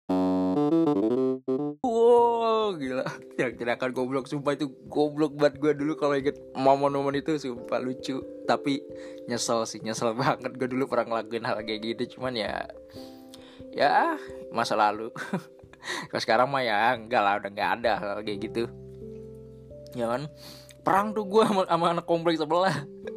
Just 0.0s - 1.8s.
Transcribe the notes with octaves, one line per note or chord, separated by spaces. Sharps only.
F#2
D3
E3
D3
G2
A2
B2
C3
C3
D3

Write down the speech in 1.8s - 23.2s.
Oh gila. Teriak-teriakan goblok. Sumpah itu goblok banget gue dulu kalau inget momen-momen itu. Sumpah lucu. Tapi nyesel sih. Nyesel banget gue dulu pernah ngelakuin hal kayak gitu. Cuman ya ya masa lalu. Kalau sekarang mah ya enggak lah udah nggak ada kayak gitu. Ya kan? Perang tuh gue sama, sama anak kompleks sebelah.